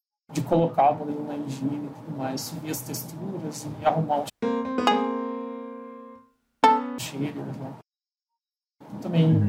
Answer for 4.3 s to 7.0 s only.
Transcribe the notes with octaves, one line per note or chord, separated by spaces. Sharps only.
A#3 C4
C4
B3
A#3 C4 G#4
B3 C#4 A4